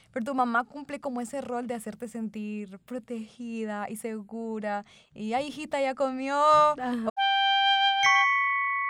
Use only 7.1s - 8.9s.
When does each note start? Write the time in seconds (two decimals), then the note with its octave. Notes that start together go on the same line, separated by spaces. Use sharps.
7.17 G5
8.03 C#6 B6 C#7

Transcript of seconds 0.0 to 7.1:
pero tu mamá cumple como ese rol de hacerte sentir protegida y segura y ay hijita ya comió Ajá.